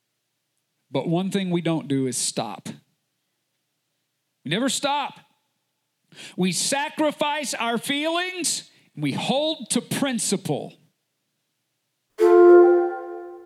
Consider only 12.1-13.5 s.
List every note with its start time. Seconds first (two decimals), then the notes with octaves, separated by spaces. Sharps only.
12.19 F4 A4
12.48 C5
12.62 G5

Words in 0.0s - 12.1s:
But one thing we don't do is stop. We never stop. We sacrifice our feelings, and we hold to principle.